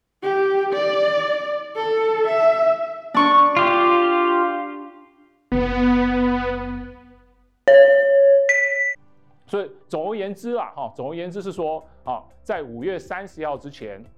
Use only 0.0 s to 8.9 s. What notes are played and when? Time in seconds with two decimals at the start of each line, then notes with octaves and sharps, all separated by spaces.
0.23 G4
0.73 D5
1.76 A4
2.27 E5
3.14 D4 C#6
3.57 F4 G4
5.52 F#1 B3
7.68 C#5
8.49 B6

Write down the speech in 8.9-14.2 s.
所以总而言之啊，哈，总而言之是说，啊，在五月三十号之前，